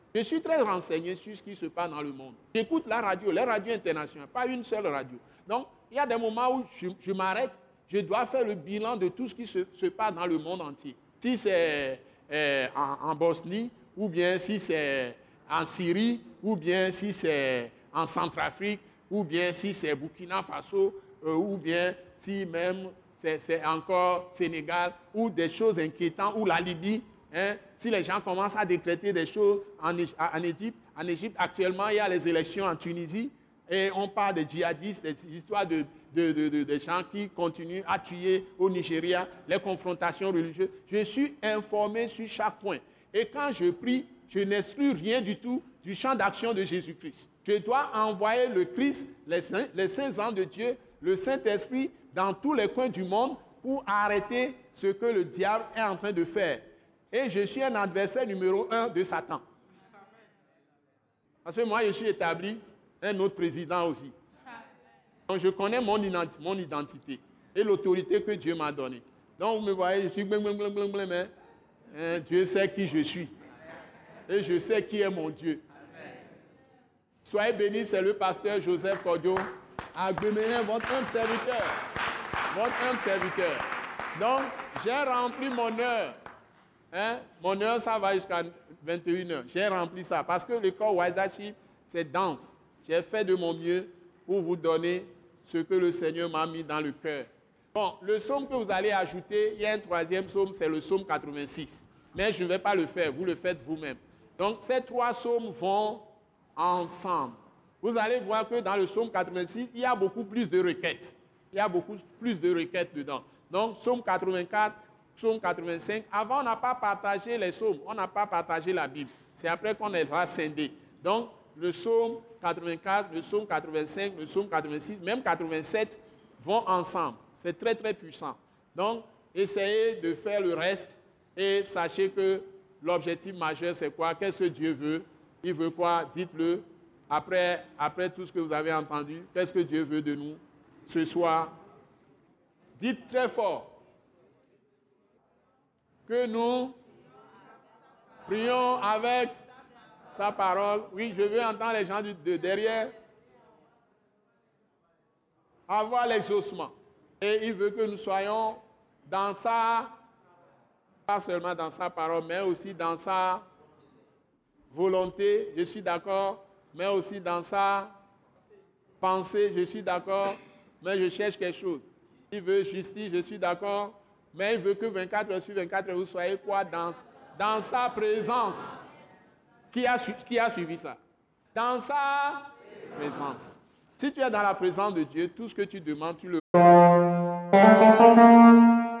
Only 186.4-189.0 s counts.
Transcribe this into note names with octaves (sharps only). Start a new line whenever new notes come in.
F3
G3
A3
A3
A#3
A#3